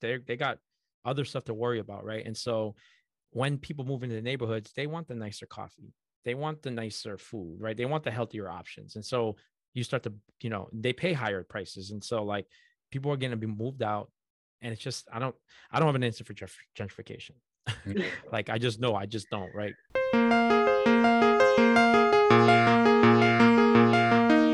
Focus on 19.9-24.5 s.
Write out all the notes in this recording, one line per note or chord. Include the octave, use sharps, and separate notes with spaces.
C5
A#3
F5
G#4
C5
A#3
F5
G#4
C5
A#3
F5
G#4
G#4
A#2
F5
A#3
G#4
A#2
F5
A#3
G#4
A#2
F5
A#3
D#4